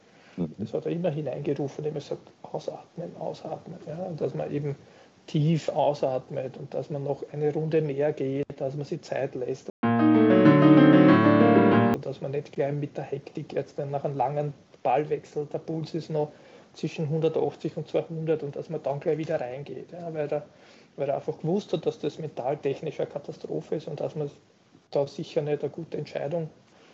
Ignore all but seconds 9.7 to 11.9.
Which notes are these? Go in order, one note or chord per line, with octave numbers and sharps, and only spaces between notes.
A#2
D#4
A3
F#3
D3
D#4
C4
F#3
A2
D4
A#3
G3
A#2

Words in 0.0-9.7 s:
Mhm. Das hat er immer hineingerufen, immer gesagt, ausatmen, ausatmen. Ja, dass man eben tief ausatmet und dass man noch eine Runde mehr geht, dass man sich Zeit lässt